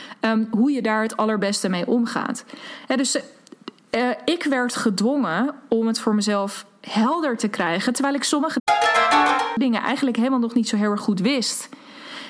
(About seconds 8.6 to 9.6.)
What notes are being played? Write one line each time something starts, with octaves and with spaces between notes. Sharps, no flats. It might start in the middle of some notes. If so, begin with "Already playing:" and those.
G#4 F5
A#4 E5 A5
A#3 C5 E5 C6
D4 F#4 G#4 A4
C4 C#4 C5
A#4